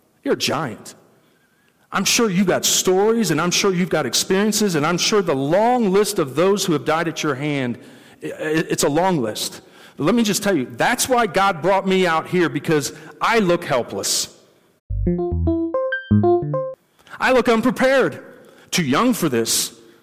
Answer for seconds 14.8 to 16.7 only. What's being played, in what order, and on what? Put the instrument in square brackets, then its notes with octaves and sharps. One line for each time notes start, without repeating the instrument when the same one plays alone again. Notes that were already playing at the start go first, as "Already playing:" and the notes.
[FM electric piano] G1
F3
F4
E2
E4
C5
G6
G#2
F4
D3
C5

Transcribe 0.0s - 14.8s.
You're a giant. I'm sure you've got stories and I'm sure you've got experiences, and I'm sure the long list of those who have died at your hand, it's a long list. But let me just tell you, that's why God brought me out here because I look helpless.